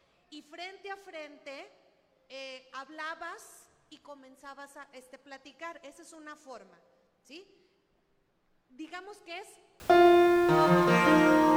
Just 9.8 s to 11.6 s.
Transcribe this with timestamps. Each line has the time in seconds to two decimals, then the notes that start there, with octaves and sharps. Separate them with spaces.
9.90 F4
10.49 D#3
10.67 F3
10.87 F3 A#3
11.06 D#4